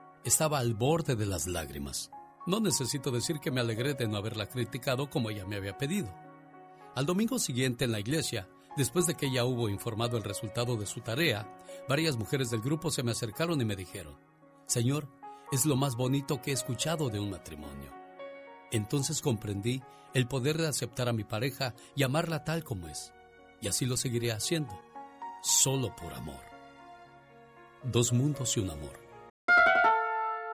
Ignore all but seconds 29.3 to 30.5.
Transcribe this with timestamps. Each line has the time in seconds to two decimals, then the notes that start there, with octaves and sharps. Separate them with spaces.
29.48 F5
29.57 E5
29.66 F#5
29.75 F5
29.84 A4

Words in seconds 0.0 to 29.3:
Estaba al borde de las lágrimas. No necesito decir que me alegré de no haberla criticado como ella me había pedido. Al domingo siguiente en la iglesia, después de que ella hubo informado el resultado de su tarea, varias mujeres del grupo se me acercaron y me dijeron, Señor, es lo más bonito que he escuchado de un matrimonio. Entonces comprendí el poder de aceptar a mi pareja y amarla tal como es. Y así lo seguiré haciendo, solo por amor. Dos mundos y un amor.